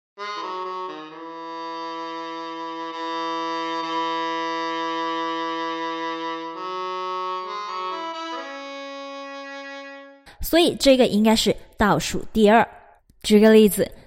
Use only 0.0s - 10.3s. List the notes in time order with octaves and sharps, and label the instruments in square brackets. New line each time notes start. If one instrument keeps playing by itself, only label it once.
[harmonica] G#3
E3
F#3
F#3
D#3
E3
E3
E3
F#3
G#3
F#3
E4
E4
B3
C#4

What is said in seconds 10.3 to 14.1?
所以这个应该是倒数第二。举个例子，